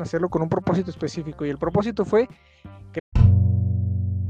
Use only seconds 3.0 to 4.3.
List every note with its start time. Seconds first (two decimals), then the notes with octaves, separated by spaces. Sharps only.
3.15 F#2 A#2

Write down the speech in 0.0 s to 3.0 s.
hacerlo con un propósito específico, y el propósito fue que